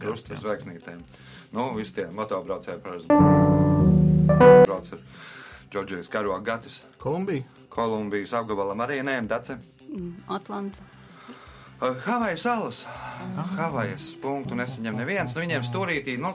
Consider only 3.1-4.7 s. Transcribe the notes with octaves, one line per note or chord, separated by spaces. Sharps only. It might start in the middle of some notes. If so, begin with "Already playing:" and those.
Already playing: D4 D5
G#1 F#2 D3 F3
D#2 D#3 F#3
D5
D3 F#3 B3 B4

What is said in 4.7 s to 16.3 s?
brauc ar Džordžijas karogu gatis. Kolumbija. Kolumbijas apgabalam arī nē, Dace. Mm, Atlanta. Uh, Havajas salas. Havajas punktu nesaņem neviens. Nu, viņiem stūrītī, nu,